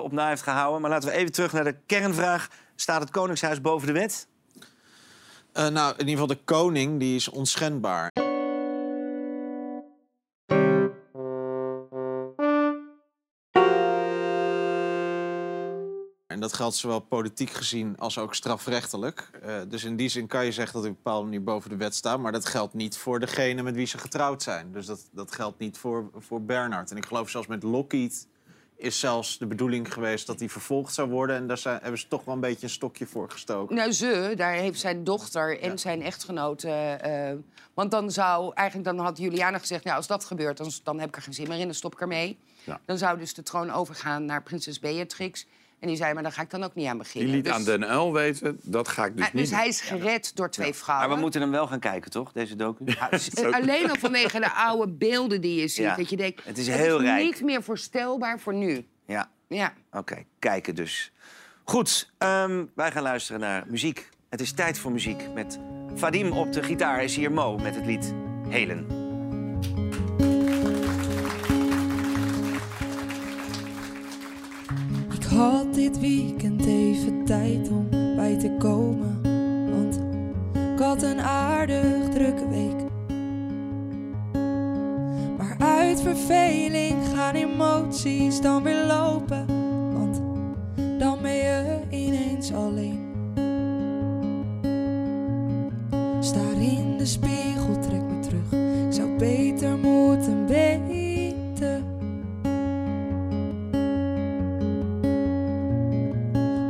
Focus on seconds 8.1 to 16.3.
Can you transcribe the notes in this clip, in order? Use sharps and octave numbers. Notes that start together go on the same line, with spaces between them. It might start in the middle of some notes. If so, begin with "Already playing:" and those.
B3 D4 C#5
C3 D#3 G3 C#5
C3
C3
D4
F3 F#4 G4 A#4 F5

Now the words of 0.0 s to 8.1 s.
op na heeft gehouden. Maar laten we even terug naar de kernvraag. Staat het Koningshuis boven de wet? Eh, nou, in ieder geval de koning die is onschendbaar.